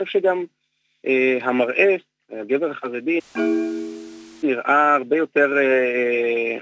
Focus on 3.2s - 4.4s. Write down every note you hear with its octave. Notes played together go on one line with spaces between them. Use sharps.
A#3 E4 G#4 E5